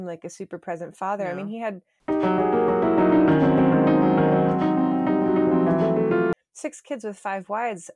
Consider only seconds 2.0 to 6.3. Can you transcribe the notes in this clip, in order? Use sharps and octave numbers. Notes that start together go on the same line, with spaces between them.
D#4 G4
F#3
F#3 G#4
A#3
F#3 F#4
A#3 E4
F#3 D#4
D4 D#4
D#3 C#4
F#3 C4
F#3 C4
D#3 G#3
D#4
F#3
D#3
F#3
C4
D#4
C4
C4
G3 D#4
F#3 C4
D#4
F3 C4
E3 F#3
A3
A3
F4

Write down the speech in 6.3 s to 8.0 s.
six kids with five wives.